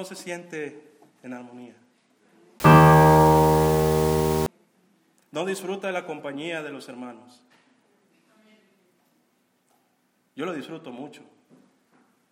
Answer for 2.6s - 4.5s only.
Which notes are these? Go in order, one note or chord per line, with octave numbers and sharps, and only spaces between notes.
D#2 A#3 D6 G6 E7